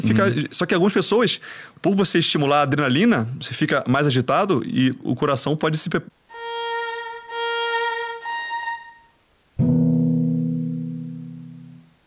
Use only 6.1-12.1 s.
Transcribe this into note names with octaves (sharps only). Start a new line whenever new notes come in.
A#4
A#4
A#5
C3 E3 A#3 B3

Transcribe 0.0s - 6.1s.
fica. Só que algumas pessoas, por você estimular a adrenalina, você fica mais agitado e o coração pode, se,